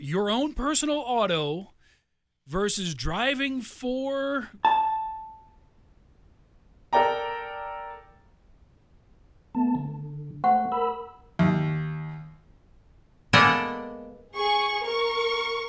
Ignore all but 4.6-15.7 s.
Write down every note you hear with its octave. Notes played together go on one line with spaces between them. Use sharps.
A5
A4 A#4 D5 G5 A#5
A3 B3 A5
D3
A3 C5 F#5 C#6
A#4 B5 E6
D#2
G#3 A#3 B3 A4 D5 D#5
G#4 C#6
A#4 C#6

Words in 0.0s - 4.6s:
your own personal auto versus driving for